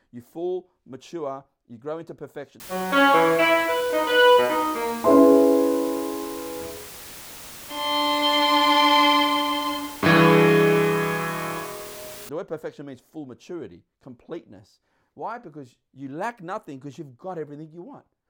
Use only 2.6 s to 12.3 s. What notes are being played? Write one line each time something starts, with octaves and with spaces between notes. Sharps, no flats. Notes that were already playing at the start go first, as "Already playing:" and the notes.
F#3
C#4
E3
E4
B4
D#4
B4
B2
D#4
A#3
C#4 E4 G#4 B4 E5 C6
D4 C6
G2 B2 E3 G#3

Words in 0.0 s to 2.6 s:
You full mature, you grow into perfection.